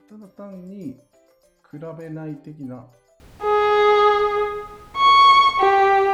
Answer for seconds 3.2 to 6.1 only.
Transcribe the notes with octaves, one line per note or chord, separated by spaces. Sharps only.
G#4
C#6
G4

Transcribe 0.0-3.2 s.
ただ単に、比べない的な、